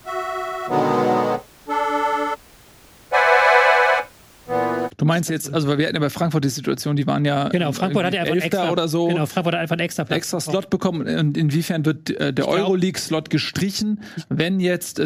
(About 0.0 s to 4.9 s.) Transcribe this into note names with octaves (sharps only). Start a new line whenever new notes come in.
F#4 E5
B2 D3 D#3 F#3 G#3 B3
D4 A4
B4 C5 D5 E5 F#5 G#5
A#2 E3 B3